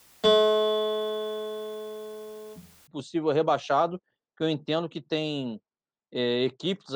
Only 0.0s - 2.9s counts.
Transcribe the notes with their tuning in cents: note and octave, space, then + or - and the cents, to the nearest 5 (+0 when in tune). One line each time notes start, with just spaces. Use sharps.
A3 -45